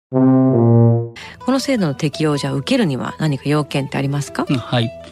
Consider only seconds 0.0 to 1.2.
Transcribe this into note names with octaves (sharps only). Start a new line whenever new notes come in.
C3
A#2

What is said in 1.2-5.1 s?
この制度の適用をじゃあ受けるには何か要件ってありますか？うんはい。